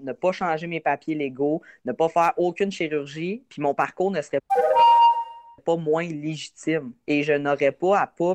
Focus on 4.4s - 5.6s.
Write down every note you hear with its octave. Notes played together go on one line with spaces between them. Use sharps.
G5
B4
D#5
C5
A#5